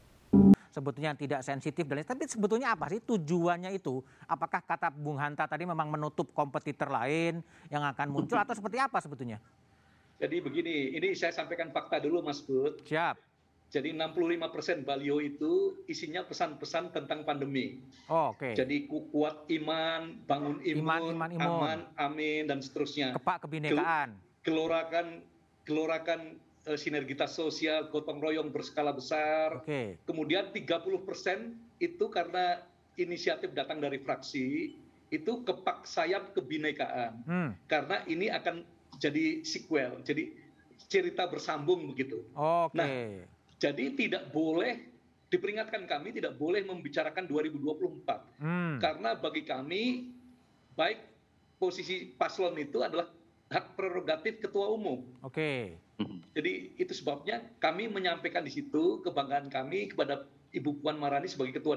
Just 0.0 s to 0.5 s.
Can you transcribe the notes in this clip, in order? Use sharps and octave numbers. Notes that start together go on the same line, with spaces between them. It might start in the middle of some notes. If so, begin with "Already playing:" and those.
C#3 G3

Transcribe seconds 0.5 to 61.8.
sebetulnya tidak sensitif dan lain tapi sebetulnya apa sih tujuannya itu? Apakah kata Bung Hanta tadi memang menutup kompetitor lain yang akan muncul atau seperti apa sebetulnya? Jadi begini, ini saya sampaikan fakta dulu Mas Bud. Siap. Jadi 65% baliho itu isinya pesan-pesan tentang pandemi. Oh, Oke. Okay. Jadi kuat iman, bangun imun, iman, iman, imun. aman, amin dan seterusnya. Kepak kebinekaan. Gelorakan gelorakan uh, sinergitas sosial, gotong royong berskala besar. Oke. Okay. Kemudian 30% itu karena inisiatif datang dari fraksi itu kepak sayap kebinekaan. Hmm. Karena ini akan jadi sequel, jadi cerita bersambung begitu. Oke. Okay. Nah, jadi tidak boleh diperingatkan kami tidak boleh membicarakan 2024 hmm. karena bagi kami baik posisi paslon itu adalah hak prerogatif ketua umum. Oke. Okay. Jadi itu sebabnya kami menyampaikan di situ kebanggaan kami kepada Ibu Puan Marani sebagai ketua